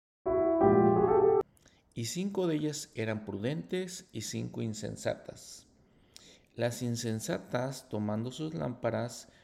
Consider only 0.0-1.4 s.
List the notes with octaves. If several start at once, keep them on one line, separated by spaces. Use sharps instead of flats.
E4 F#4
A#2 F3 G#3 F4 G4
F#4 G#4
G4 A4
G4 A4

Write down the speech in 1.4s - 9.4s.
Y cinco de ellas eran prudentes y cinco insensatas. Las insensatas, tomando sus lámparas,